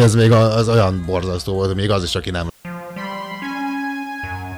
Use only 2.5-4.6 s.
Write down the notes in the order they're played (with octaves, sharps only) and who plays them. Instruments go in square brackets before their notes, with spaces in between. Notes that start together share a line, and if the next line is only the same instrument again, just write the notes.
[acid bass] F3
[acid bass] G3 [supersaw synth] B5 C6
[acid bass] C#4 [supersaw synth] G#5
[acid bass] F#2